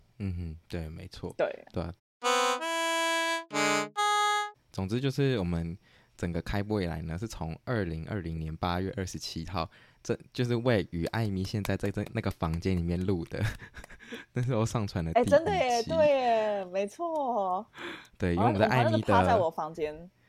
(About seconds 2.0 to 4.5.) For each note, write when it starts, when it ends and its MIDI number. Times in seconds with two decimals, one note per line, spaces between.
2.24 2.53 59
2.24 2.53 60
2.61 3.38 64
3.53 3.81 50
3.53 3.81 56
3.98 4.45 68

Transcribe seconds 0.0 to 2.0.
嗯哼，对，没错。对对，